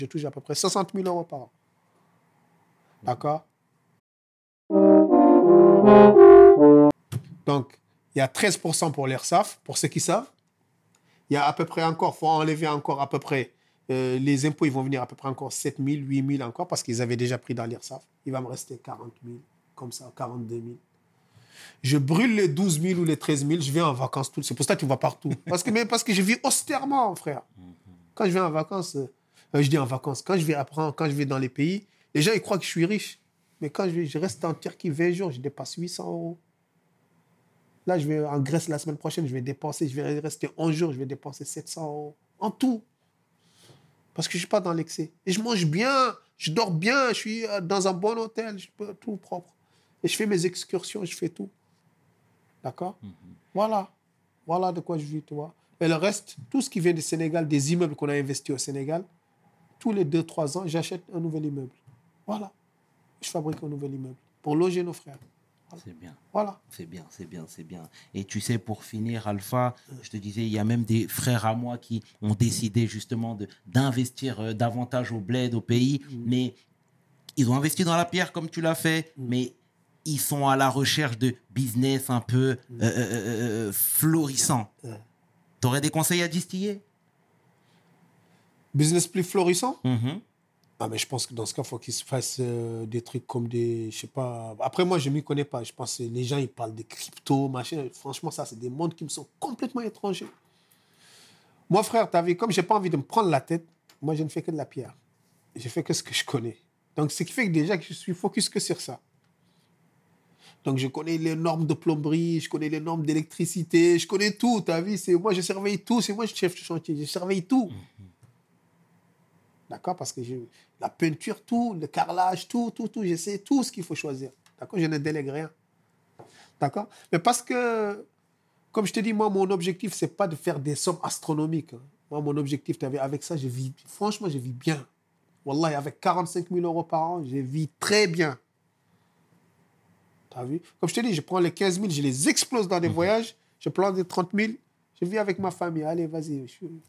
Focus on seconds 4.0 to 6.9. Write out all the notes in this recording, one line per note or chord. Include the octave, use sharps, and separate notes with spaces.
G3 D#4
B3 C#4 D4 F4
E3 G3 F4
C3 G#3
F4 G4
D3